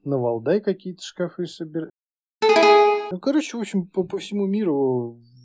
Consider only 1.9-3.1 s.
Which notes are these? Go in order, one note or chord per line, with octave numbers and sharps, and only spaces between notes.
A4
G#4
E4
G#4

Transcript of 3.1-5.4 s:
Ну, короче, в общем, по, по всему миру